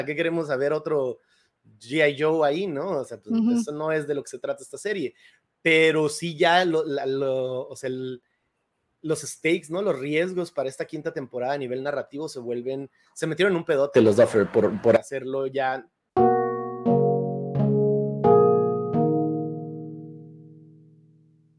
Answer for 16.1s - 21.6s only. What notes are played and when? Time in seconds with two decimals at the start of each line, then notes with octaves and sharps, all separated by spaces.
16.17 B2 A#3 F#4
16.86 C#3 F#3 A#3
17.55 C#3 G#3
18.24 A#2 F3 A#3 G#4
18.93 D#3 A#3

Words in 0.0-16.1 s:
¿A qué queremos saber otro G.I. Joe ahí, no? O sea, pues, eso no es de lo que se trata esta serie. Pero sí ya lo, o sea, los stakes, ¿no? Los riesgos para esta quinta temporada a nivel narrativo se vuelven, se metieron en un pedote los Duffer por, por hacerlo ya,